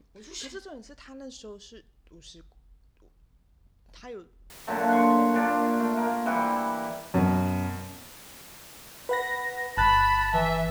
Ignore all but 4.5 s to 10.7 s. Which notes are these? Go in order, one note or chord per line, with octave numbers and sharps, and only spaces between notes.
A#2 D3 F#3 A3
F#5 C6 C#6
A#2 D4 F4
A3
A#3
E3 G3 E4 F#5
F#2 B2
B4 F#5 A#6
G1 A5 B5 F#6 A6
E3 E5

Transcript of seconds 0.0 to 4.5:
可是重点是他那时候是五十，他有